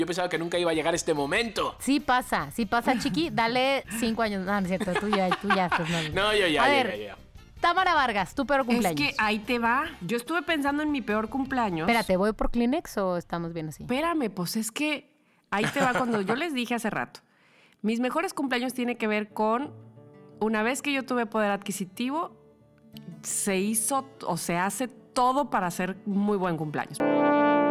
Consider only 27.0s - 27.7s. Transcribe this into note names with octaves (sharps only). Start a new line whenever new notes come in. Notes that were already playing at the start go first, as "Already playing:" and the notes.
Already playing: C3 E3 A3 C4 D4
A#2 F3 A3